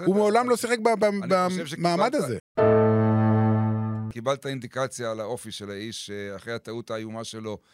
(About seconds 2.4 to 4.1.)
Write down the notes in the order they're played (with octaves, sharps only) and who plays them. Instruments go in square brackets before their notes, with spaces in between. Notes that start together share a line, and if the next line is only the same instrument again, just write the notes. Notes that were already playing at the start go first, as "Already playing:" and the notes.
[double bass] A2 [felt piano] A4 D#5 E5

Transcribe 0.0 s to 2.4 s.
הוא מעולם לא שיחק במעמד שקיבלת- הזה.